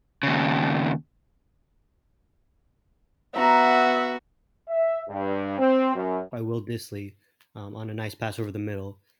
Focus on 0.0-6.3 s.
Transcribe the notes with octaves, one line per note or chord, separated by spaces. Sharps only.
D#2 C#3
B3 F#4 E5 A#5
E5
G2
C4
F#2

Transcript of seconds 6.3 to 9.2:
by Will Dissly um, on a nice pass over the middle